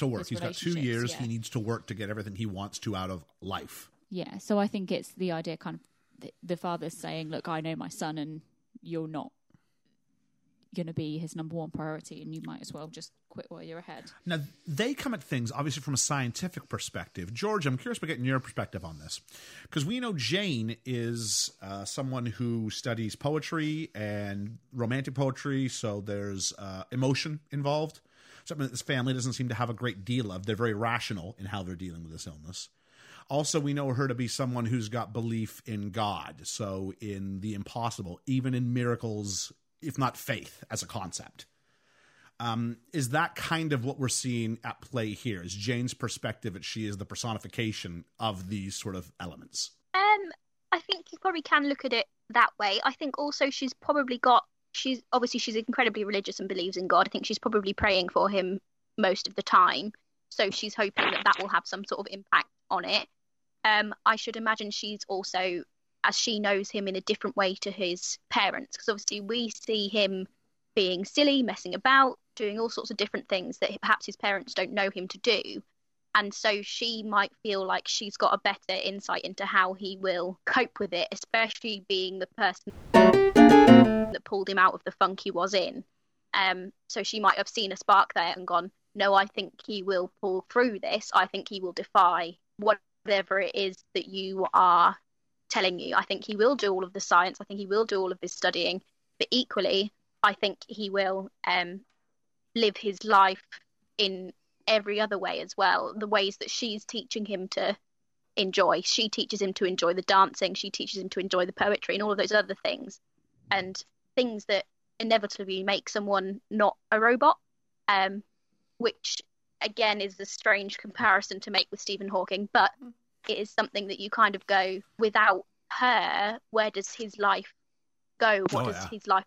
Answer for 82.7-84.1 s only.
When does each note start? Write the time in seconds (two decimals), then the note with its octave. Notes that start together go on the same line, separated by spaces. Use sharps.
82.94 F#3 G3 A3 F#4 D5 A#5
83.13 G4
83.36 A#3 D4 G#4
83.49 D4 G#4 A4
83.67 A#2 A#3 C4 F#4
83.84 A3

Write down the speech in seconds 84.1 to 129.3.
that pulled him out of the funk he was in. Um, so she might have seen a spark there and gone, No, I think he will pull through this. I think he will defy whatever it is that you are telling you. I think he will do all of the science. I think he will do all of this studying. But equally, I think he will um, live his life in every other way as well. The ways that she's teaching him to enjoy. She teaches him to enjoy the dancing. She teaches him to enjoy the poetry and all of those other things. And things that inevitably make someone not a robot. Um, which again is a strange comparison to make with Stephen Hawking, but it is something that you kind of go without her. Where does his life go? What Oh, does yeah. his life